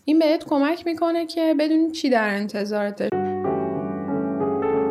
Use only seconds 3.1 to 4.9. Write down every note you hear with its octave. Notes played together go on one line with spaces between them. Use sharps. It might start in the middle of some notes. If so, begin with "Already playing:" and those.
G2 F#4
E3 A3 C#4 G4
G2
E3 A3 C#4
G2 G#4
A4
E3 A3 C#4